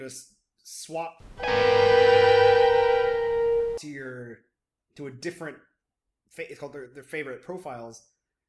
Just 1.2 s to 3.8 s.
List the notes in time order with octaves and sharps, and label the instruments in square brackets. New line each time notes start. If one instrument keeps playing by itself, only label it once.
[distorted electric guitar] A#4 G#5 [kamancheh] B4 G5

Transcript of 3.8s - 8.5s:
to your to a different. fa- It's called their, their favorite profiles.